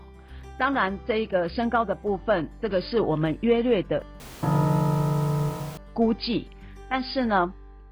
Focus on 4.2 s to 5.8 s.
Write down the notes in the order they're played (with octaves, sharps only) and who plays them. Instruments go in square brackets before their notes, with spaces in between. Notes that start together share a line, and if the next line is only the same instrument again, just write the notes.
[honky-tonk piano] F1 [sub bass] D3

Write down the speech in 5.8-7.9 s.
估计，但是呢。